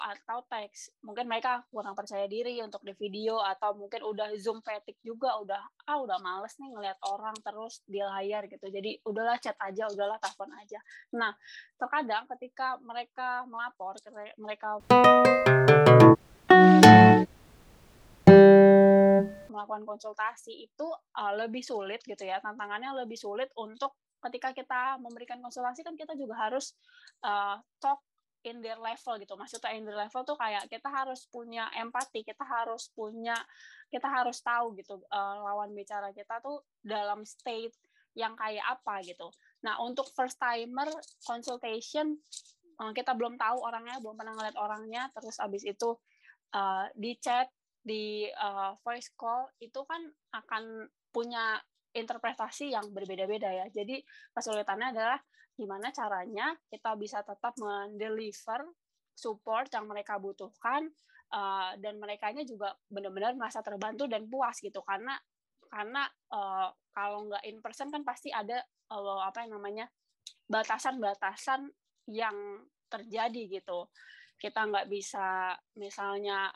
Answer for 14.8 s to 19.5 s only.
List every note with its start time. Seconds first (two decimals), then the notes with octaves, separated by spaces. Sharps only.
14.90 B3
15.04 D#5
15.25 C5
15.46 C3
15.68 D3
15.86 B2
16.00 A2
16.50 F#3 D#4 F#4
16.83 A2 F3 A3 F#4 A4
18.27 G3